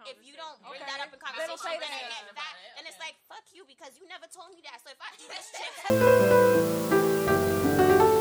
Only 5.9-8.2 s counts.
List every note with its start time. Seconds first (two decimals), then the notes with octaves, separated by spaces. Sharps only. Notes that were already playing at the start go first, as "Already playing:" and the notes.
Already playing: A2 C5
6.01 B4
6.07 C5
6.19 G3
6.31 B4
6.55 E3
6.91 E3 G4
7.27 F#1 G4
7.64 D3
7.79 F#4
7.90 G4
8.00 A4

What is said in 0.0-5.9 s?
If you don't bring Okay. that up in They don't say then that. I that, it, then it's like fuck you because you never told me that. So if I do this shit,